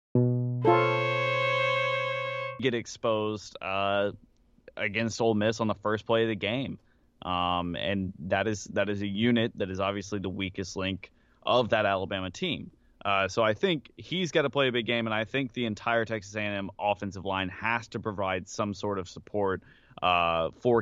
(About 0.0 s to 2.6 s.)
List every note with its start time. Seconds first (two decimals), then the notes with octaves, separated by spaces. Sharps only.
0.15 B2
0.65 F4 A4 C5 C#5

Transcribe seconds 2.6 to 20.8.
get exposed uh, against Ole Miss on the first play of the game. Um, and that is that is a unit that is obviously the weakest link of that Alabama team. Uh, so I think he's got to play a big game, and I think the entire Texas A&M offensive line has to provide some sort of support uh, for